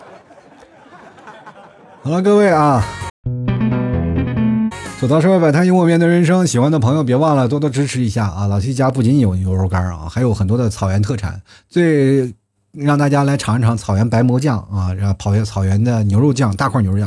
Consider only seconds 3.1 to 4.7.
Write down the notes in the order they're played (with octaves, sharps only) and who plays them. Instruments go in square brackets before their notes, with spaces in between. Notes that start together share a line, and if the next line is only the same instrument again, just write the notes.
[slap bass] B2
B2 G3
A3
B2 G3
E2
B2 C4
B3
B2 A3